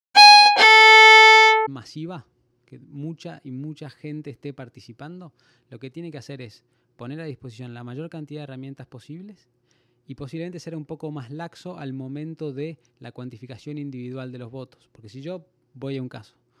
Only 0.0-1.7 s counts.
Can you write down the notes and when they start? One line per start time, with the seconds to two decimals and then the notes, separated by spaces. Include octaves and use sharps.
0.16 G#5
0.58 A4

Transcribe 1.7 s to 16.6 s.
masiva, que mucha y mucha gente esté participando, lo que tiene que hacer es poner a disposición la mayor cantidad de herramientas posibles y posiblemente ser un poco más laxo al momento de la cuantificación individual de los votos. Porque si yo voy a un caso,